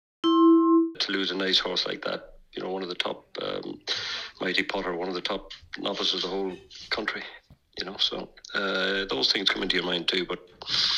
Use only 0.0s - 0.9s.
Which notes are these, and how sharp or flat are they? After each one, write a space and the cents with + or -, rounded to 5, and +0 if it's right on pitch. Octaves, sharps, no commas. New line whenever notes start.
E4 +0 C6 +20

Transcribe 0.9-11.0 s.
to lose a nice horse like that. You know one of the top um, Mighty Potter, one of the top novices of the whole country. You know so uh, those things come into your mind too. But